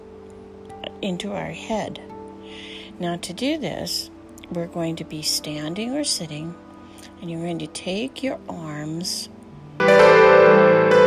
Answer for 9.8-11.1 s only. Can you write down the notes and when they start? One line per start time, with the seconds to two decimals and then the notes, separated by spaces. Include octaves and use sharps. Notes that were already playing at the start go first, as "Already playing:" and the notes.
Already playing: A2 E3 G3 G4 B4
9.88 D5
9.99 A4 C5
10.45 A2 E3 G3
10.91 B4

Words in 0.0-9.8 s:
into our head. Now to do this, we're going to be standing or sitting, and you're going to take your arms,